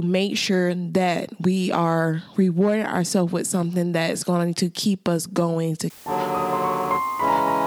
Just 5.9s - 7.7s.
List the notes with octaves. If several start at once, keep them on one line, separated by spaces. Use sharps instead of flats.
D#2 D3 F#3 A5
D#6
C6
C#6
C6
C#3 E3 G#3 C#4 B5
A#5
B5
A#5